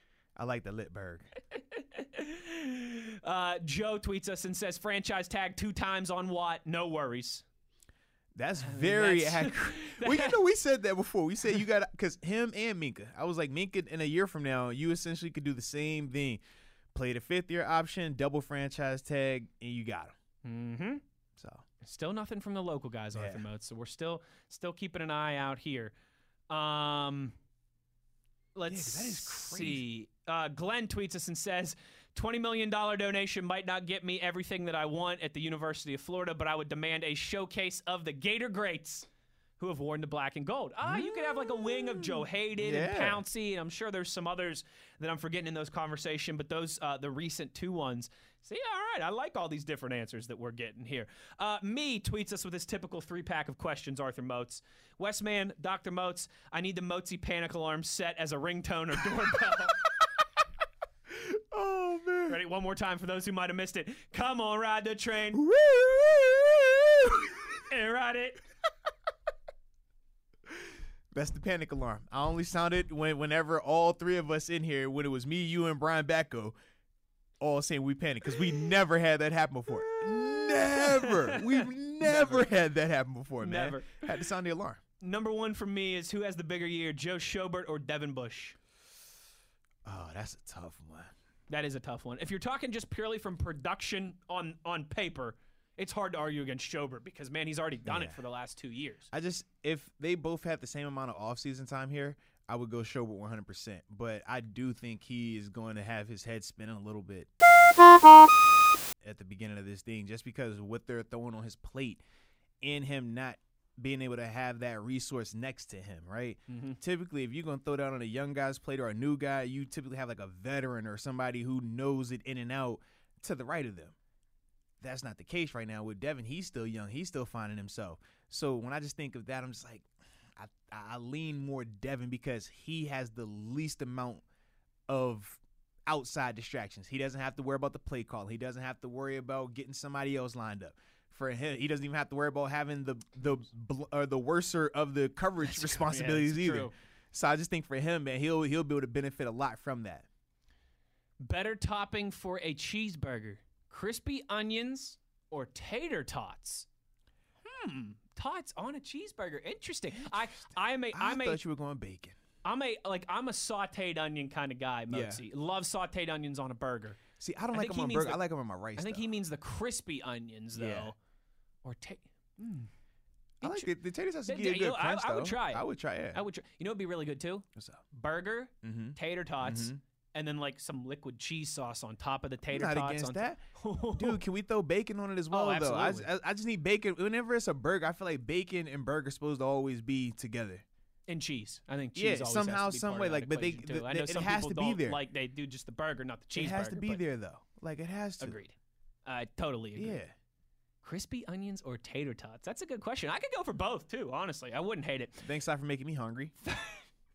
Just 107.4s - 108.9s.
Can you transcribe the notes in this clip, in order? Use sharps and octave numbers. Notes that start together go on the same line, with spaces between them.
F5
F4
D#4
D#6